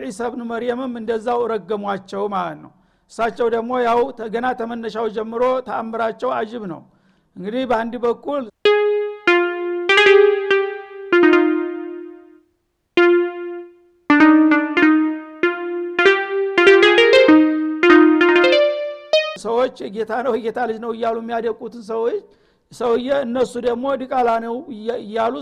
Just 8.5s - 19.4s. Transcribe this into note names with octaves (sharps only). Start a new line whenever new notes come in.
G#4
F4
G4
G#4
G4
G4
F4
D#4
F4
F4
D4
D#4
D4
F4
D#4
F4
F4
G4
F4
G4
G#4
A#4
C5
D#4
F4
D#4
F4
D#4
F4
C5
D5
D#5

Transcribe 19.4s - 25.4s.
ሰዎች ጌታ ነው የጌታ ልጅ ነው እያሉ የሚያደቁትን ሰዎች ሰውየ እነሱ ደግሞ ዲቃላ ነው እያሉ